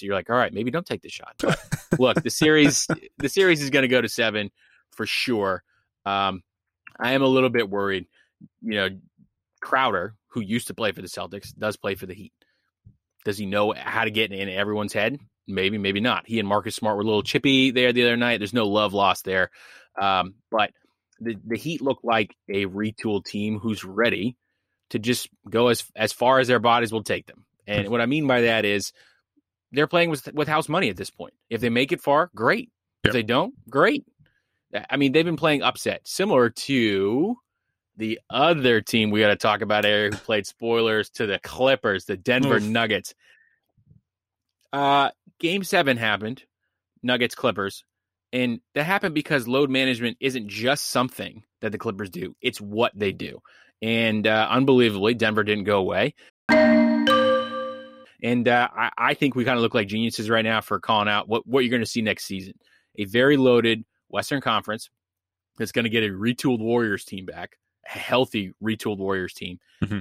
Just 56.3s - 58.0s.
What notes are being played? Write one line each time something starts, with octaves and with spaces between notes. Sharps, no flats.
A#3 D4 D#5
C5 D6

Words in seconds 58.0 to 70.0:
And uh, I, I think we kind of look like geniuses right now for calling out what what you're going to see next season: a very loaded Western Conference that's going to get a retooled Warriors team back, a healthy retooled Warriors team, Mhm.